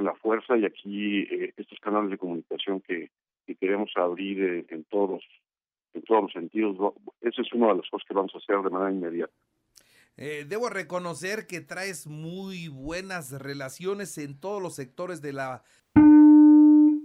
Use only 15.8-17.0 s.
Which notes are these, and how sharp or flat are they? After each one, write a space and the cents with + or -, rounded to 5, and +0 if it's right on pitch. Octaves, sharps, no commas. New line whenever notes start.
D4 +40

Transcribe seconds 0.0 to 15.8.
la fuerza y aquí eh, estos canales de comunicación que, que queremos abrir eh, en todos en todos los sentidos, esa es una de las cosas que vamos a hacer de manera inmediata. Eh, debo reconocer que traes muy buenas relaciones en todos los sectores de la,